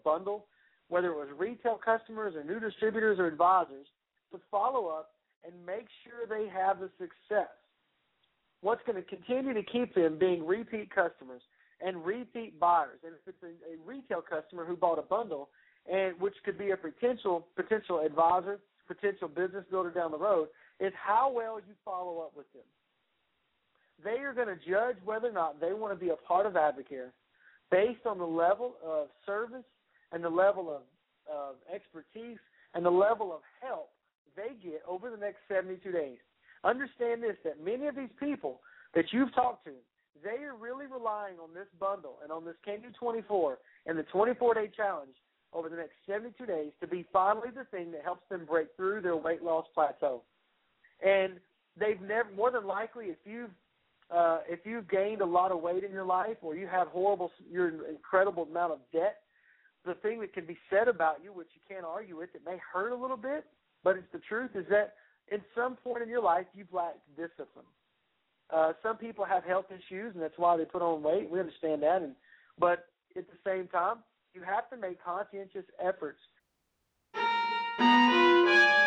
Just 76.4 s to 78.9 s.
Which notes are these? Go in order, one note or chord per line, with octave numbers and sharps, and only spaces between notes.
A#4
B3 A#5
F4 B4
D5 G#5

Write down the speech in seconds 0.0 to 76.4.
bundle, whether it was retail customers or new distributors or advisors, to follow up and make sure they have the success. What's going to continue to keep them being repeat customers and repeat buyers. And if it's a, a retail customer who bought a bundle, and which could be a potential potential advisor, potential business builder down the road, is how well you follow up with them. They are going to judge whether or not they want to be a part of Advocare based on the level of service and the level of, of expertise and the level of help they get over the next 72 days. Understand this that many of these people that you've talked to they are really relying on this bundle and on this Can Do 24 and the 24 day challenge over the next 72 days to be finally the thing that helps them break through their weight loss plateau. And they've never, more than likely, if you've uh, if you've gained a lot of weight in your life or you have horrible, your incredible amount of debt, the thing that can be said about you, which you can't argue with, it may hurt a little bit, but it's the truth, is that in some point in your life you've lacked discipline. Uh, some people have health issues, and that's why they put on weight. We understand that, and but at the same time, you have to make conscientious efforts